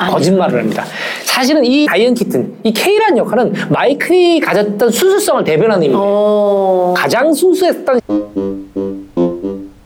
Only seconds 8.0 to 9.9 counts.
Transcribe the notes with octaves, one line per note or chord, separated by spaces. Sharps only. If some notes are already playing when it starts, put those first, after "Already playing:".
G#2
G2
G2
F2
G2